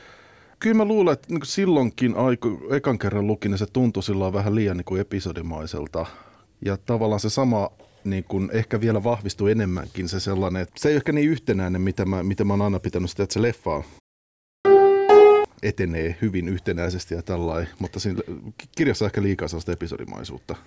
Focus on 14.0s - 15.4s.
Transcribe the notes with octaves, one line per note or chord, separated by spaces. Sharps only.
G4
G#4